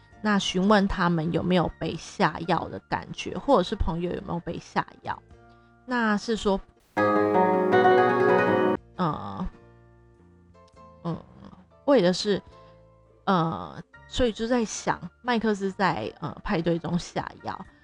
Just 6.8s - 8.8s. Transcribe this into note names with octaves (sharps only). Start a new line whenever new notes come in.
G#2 G#4
G#3
F#3
C#4
B2 F#4
F#4
B2
G#4
C#4 G#4
G#4
F#3 F#4 B4
B4 D#5
G#2